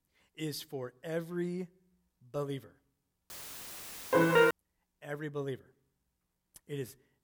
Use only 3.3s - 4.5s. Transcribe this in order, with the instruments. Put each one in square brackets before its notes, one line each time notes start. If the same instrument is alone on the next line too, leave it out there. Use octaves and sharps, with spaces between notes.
[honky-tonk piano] E3 B4 C5
[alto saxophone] A#4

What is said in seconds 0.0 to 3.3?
is for every believer.